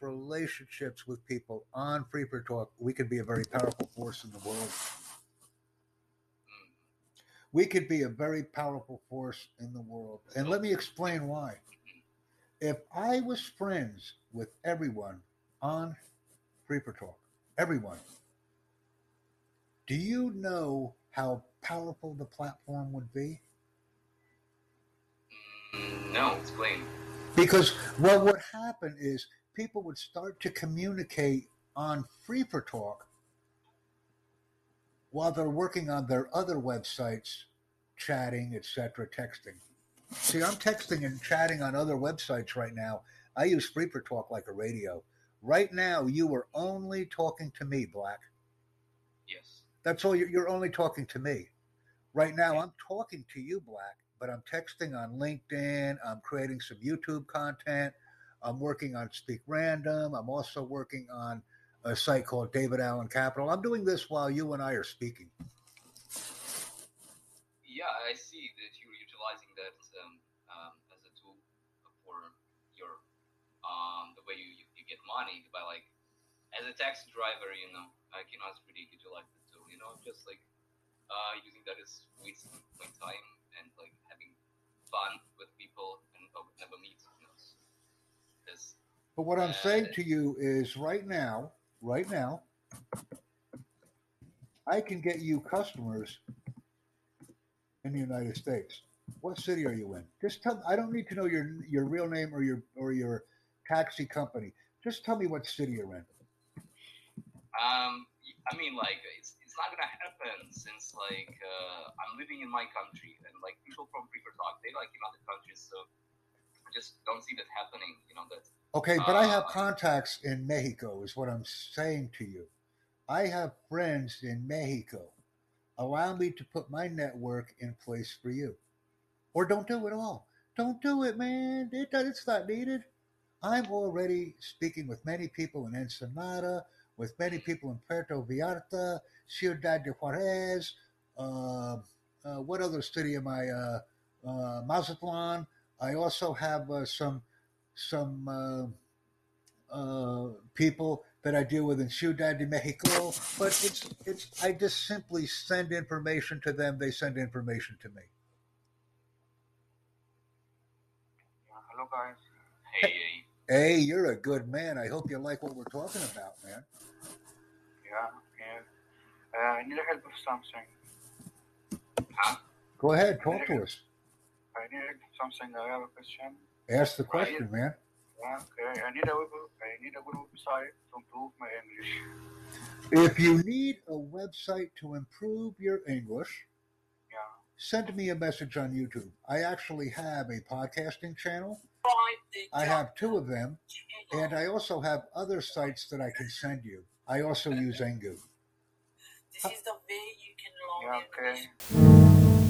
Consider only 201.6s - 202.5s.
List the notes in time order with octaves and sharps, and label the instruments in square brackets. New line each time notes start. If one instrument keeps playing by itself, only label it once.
[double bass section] A#1 G2 D#3 A3